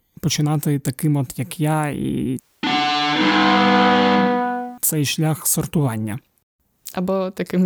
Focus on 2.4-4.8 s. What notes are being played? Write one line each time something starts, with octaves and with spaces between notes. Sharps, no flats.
D4 F#5
G3 B3 D#4